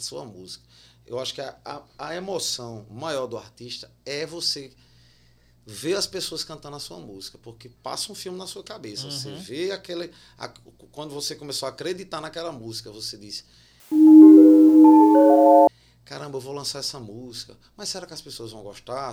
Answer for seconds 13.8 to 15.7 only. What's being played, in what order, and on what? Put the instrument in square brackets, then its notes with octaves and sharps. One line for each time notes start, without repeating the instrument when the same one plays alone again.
[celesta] D#4
D#4
G4
B4
D#4
D#4
A5
G#4
C#5
F5
A5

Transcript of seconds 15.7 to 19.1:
caramba, eu vou lançar essa música, mas será que as pessoas vão gostar?